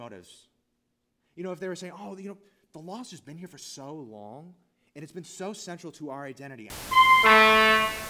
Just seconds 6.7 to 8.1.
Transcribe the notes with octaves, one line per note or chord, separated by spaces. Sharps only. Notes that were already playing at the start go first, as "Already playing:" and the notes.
C6
A3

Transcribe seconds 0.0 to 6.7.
motives. You know, if they were saying, oh, you know, the law's just been here for so long, and it's been so central to our identity.